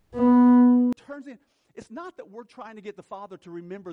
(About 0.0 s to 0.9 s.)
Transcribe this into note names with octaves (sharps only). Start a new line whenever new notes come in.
B3